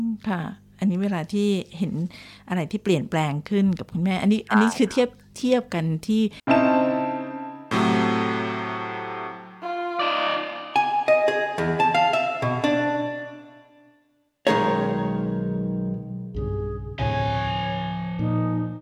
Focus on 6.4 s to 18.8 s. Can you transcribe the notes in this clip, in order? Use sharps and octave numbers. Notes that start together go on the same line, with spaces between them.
C#3 C4 D#4 E4 A5 E7
A2 C3 F#3 A3
F4
D#4 D5
G#5
D#5
G#4
E2
A5
F5
E5
B2
D4
B1 B2 D#3 G#3 A#4 C#5
B1 G2 C#3 G#4
D2 A2 C3 F3 C#5 G#5
A#2 D#4